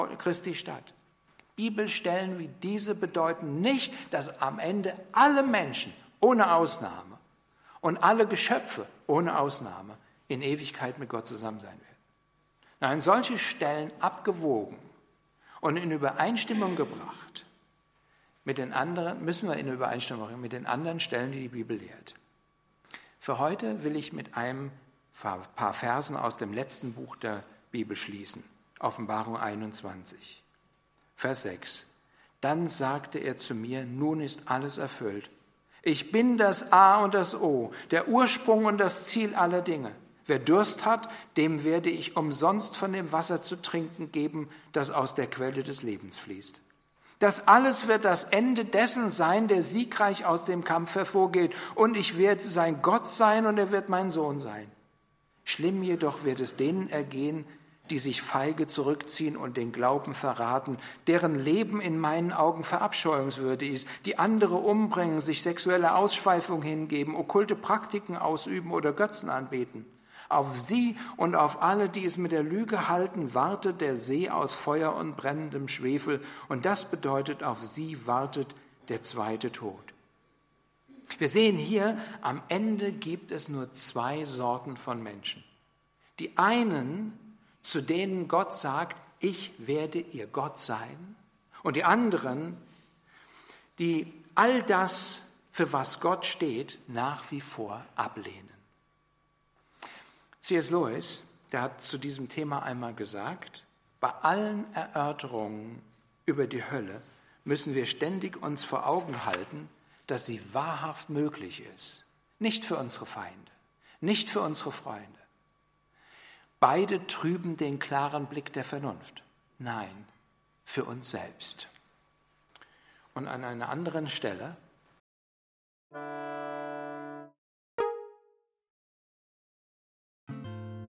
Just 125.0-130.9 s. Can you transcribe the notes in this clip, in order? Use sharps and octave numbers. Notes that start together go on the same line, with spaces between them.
D3 D4 E4
G#4 A#4
C#3 A3 C4
G#2 A3 F4 C5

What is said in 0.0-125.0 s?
Christi Stadt. Bibelstellen wie diese bedeuten nicht, dass am Ende alle Menschen ohne Ausnahme und alle Geschöpfe ohne Ausnahme in Ewigkeit mit Gott zusammen sein werden. Nein, solche Stellen abgewogen und in Übereinstimmung gebracht mit den anderen, müssen wir in Übereinstimmung mit den anderen Stellen, die die Bibel lehrt. Für heute will ich mit einem paar Versen aus dem letzten Buch der Bibel schließen. Offenbarung 21, Vers 6. Dann sagte er zu mir, nun ist alles erfüllt. Ich bin das A und das O, der Ursprung und das Ziel aller Dinge. Wer Durst hat, dem werde ich umsonst von dem Wasser zu trinken geben, das aus der Quelle des Lebens fließt. Das alles wird das Ende dessen sein, der siegreich aus dem Kampf hervorgeht. Und ich werde sein Gott sein und er wird mein Sohn sein. Schlimm jedoch wird es denen ergehen, die sich feige zurückziehen und den Glauben verraten, deren Leben in meinen Augen verabscheuungswürdig ist, die andere umbringen, sich sexuelle Ausschweifung hingeben, okkulte Praktiken ausüben oder Götzen anbeten. Auf sie und auf alle, die es mit der Lüge halten, wartet der See aus Feuer und brennendem Schwefel, und das bedeutet, auf sie wartet der zweite Tod. Wir sehen hier, am Ende gibt es nur zwei Sorten von Menschen. Die einen, zu denen Gott sagt, ich werde ihr Gott sein, und die anderen, die all das, für was Gott steht, nach wie vor ablehnen. C.S. Lewis, der hat zu diesem Thema einmal gesagt, bei allen Erörterungen über die Hölle müssen wir ständig uns vor Augen halten, dass sie wahrhaft möglich ist. Nicht für unsere Feinde, nicht für unsere Freunde. Beide trüben den klaren Blick der Vernunft. Nein, für uns selbst. Und an einer anderen Stelle,